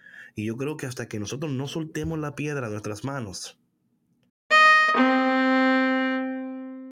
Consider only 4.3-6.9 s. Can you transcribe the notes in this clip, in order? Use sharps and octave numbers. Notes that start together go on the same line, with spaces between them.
D#5
C4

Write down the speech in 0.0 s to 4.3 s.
Y yo creo que hasta que nosotros no soltemos la piedra de nuestras manos